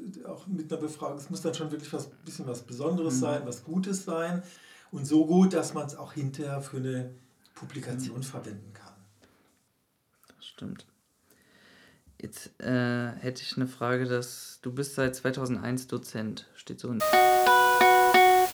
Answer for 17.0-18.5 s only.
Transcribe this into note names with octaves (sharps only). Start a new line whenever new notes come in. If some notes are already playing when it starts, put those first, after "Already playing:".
Already playing: D#5
F#4
B4
F#4
F#4